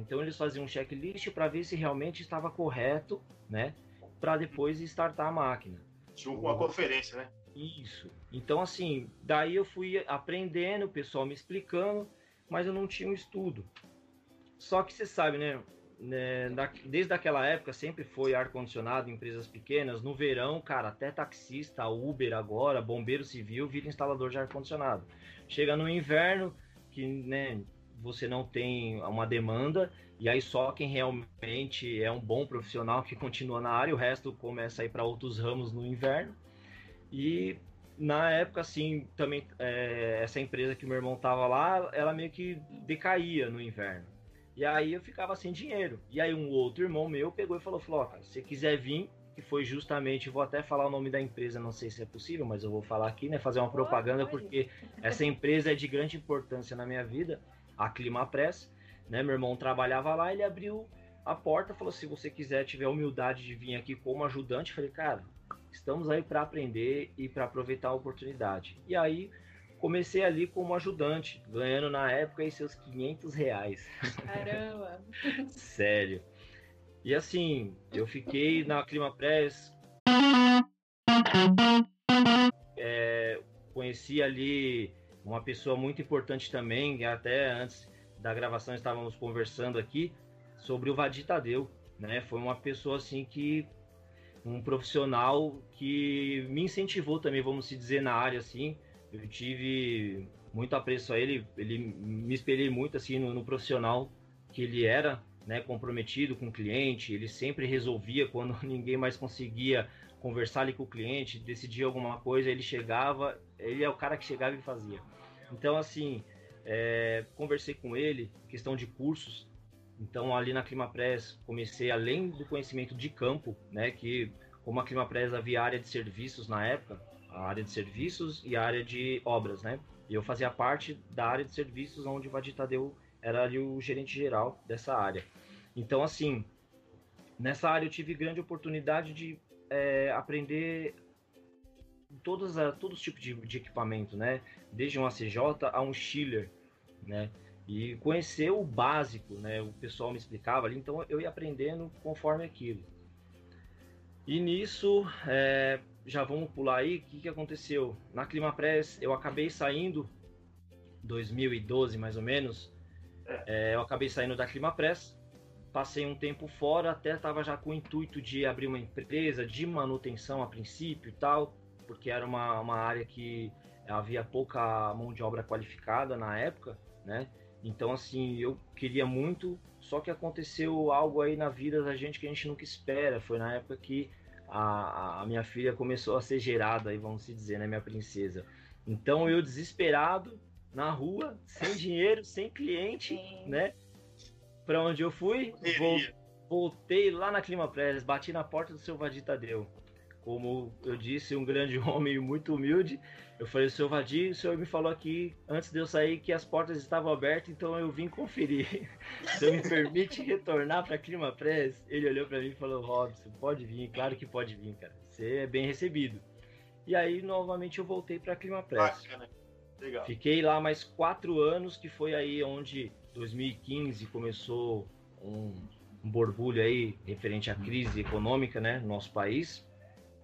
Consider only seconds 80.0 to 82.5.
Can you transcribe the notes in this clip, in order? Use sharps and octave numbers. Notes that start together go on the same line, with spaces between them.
B3
C#4
B3
A#3
F#3
A#3
B3
A#3
B3